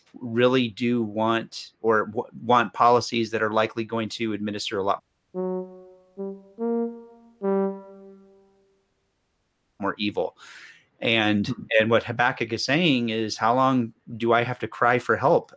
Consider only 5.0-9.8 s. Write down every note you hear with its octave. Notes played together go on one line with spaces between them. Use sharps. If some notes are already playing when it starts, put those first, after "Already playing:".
F#3
G3
A#3
G3